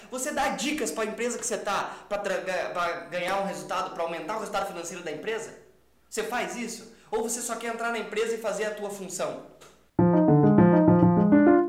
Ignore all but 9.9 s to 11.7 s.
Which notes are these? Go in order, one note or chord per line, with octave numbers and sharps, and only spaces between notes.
F3
D#4
D3
G#3
F3
D#4
F3
F3
G#3
D4
F4